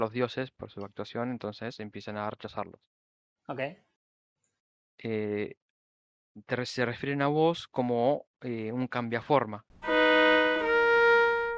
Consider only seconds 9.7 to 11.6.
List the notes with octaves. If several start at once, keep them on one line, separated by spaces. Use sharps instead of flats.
D#4 B4
A#4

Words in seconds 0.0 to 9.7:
los dioses por su actuación, entonces empiezan a rechazarlos. Ok. Eh, te se refieren a vos como eh, un cambiaforma